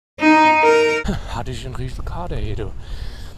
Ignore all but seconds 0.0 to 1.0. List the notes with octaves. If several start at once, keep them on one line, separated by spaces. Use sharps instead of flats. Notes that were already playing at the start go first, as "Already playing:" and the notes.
D#4
A#4